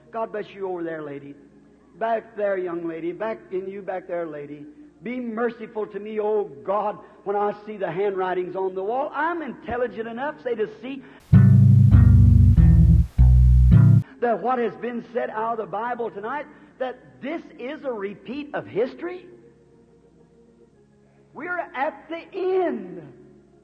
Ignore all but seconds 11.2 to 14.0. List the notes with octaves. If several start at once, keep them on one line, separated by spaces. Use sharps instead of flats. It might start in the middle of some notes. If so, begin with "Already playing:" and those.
G#2 C3 F#3 G3
C2 F#2 A#2 A#3
A#1 D#2 E3
B1
A2 C#3 F3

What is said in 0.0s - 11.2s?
God bless you over there, lady. Back there, young lady. Back in you, back there, lady. Be merciful to me, oh God, when I see the handwritings on the wall. I'm intelligent enough, say, to see